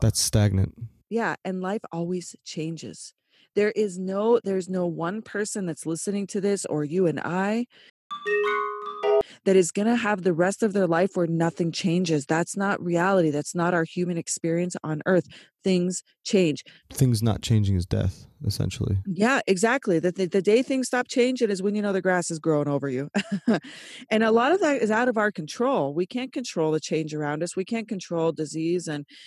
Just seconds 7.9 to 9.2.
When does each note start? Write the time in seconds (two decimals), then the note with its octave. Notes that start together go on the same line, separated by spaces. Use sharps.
8.11 D6
8.26 G#4 A#6 E7
8.44 C6 C#6 D#6 F#6 C7 C#7
8.82 D6 D#6
9.03 G#4 B4 E5 G5 A#5